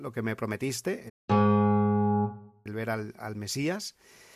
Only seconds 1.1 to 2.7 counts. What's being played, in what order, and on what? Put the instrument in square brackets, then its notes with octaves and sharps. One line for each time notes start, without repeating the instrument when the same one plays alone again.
[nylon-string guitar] G#2 G#3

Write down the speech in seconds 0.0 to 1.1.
lo que me prometiste,